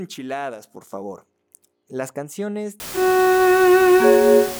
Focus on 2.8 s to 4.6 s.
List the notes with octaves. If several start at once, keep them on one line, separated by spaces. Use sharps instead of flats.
F#4
A#3 G#4 C#5